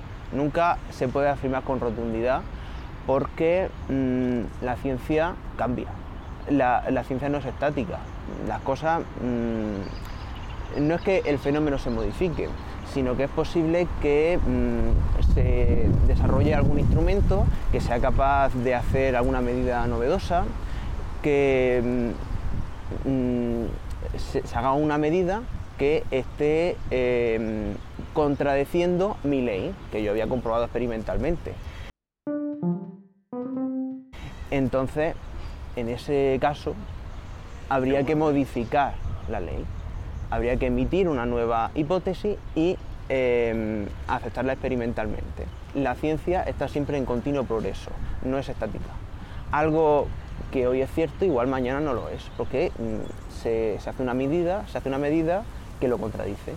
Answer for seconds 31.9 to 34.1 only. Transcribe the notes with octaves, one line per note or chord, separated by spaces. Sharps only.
D4
F3
G3
B3
C4
C4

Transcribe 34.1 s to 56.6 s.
Entonces, en ese caso, habría que modificar la ley, habría que emitir una nueva hipótesis y em, aceptarla experimentalmente. La ciencia está siempre en continuo progreso, no es estática. Algo que hoy es cierto, igual mañana no lo es, porque mm, se, hace una medida, se hace una medida que lo contradice.